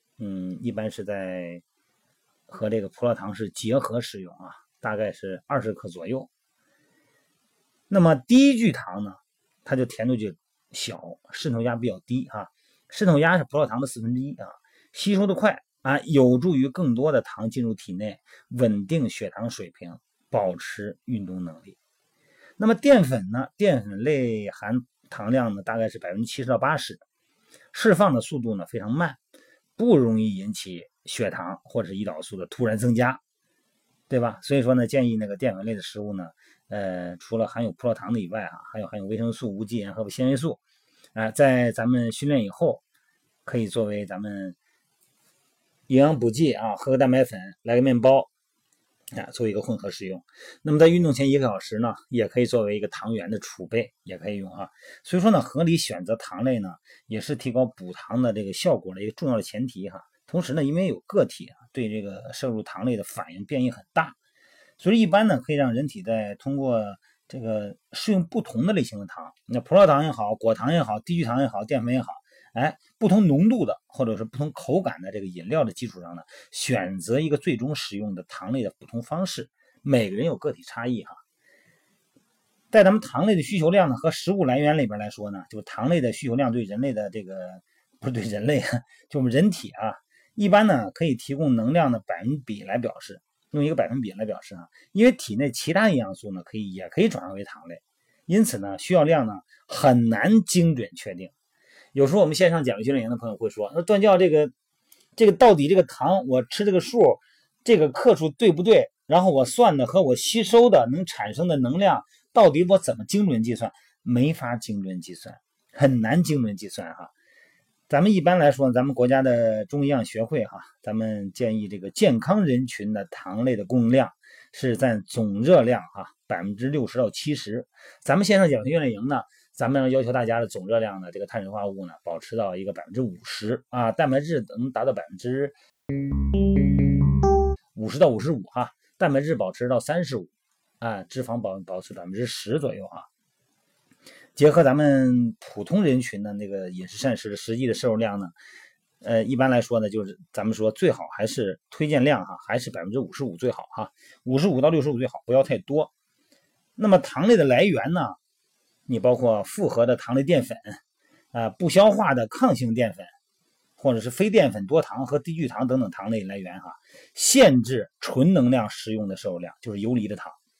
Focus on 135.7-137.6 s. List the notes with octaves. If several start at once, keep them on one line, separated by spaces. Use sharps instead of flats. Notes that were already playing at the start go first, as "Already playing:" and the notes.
C#3
C#2
G3
C#3
C#3
C#2
G4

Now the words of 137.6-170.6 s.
五十到五十五哈，蛋白质保持到三十五啊，脂肪保保持百分之十左右哈。结合咱们普通人群的那个饮食膳食的实际的摄入量呢，呃，一般来说呢，就是咱们说最好还是推荐量哈，还是百分之五十五最好哈，五十五到六十五最好，不要太多。那么糖类的来源呢，你包括复合的糖类淀粉啊，不消化的抗性淀粉，或者是非淀粉多糖和低聚糖等等糖类来源哈，限制纯能量食用的摄入量，就是游离的糖，